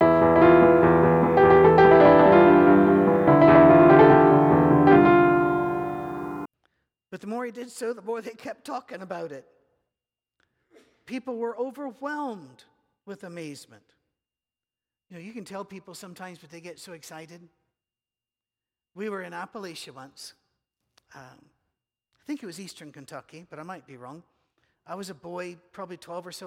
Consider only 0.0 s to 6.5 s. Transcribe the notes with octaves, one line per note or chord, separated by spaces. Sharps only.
E2 E4
E2
E4
E2 F4
E3
E2
E2
E3
G4
E2
G4
E3 A4
G4
E3
E4
D4
E3 E4
D4
G2
F4
G2
G2
G2
E3
D3 E4
E4
E2
E4
E2 F4
F4
D3 G4
A4
D3 G4
D3
E2
D3
G4
C2 F4
F4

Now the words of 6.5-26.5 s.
But the more he did so, the more they kept talking about it. People were overwhelmed with amazement. You know, you can tell people sometimes, but they get so excited. We were in Appalachia once. Um, I think it was Eastern Kentucky, but I might be wrong. I was a boy, probably 12 or so.